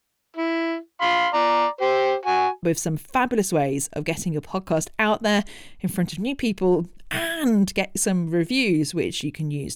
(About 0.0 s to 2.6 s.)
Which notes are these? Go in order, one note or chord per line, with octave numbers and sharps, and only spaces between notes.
E4
F5 B5 C6
D5 A#5
G4 C5
F#4 G#5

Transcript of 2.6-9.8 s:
with some fabulous ways of getting your podcast out there in front of new people and get some reviews, which you can use